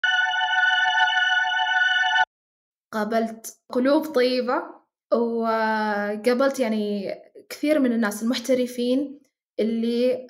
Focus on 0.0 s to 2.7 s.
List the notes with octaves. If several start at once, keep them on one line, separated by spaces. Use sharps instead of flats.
F#5 A5 F#6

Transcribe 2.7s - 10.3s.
قابلت قلوب طيبة وقابلت يعني كثير من الناس المحترفين اللي